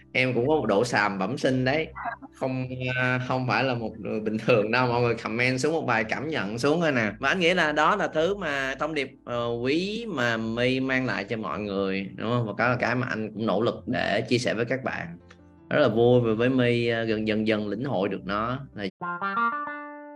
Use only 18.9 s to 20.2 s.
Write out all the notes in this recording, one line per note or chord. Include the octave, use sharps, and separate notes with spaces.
F3
G3
A#3
D4
D4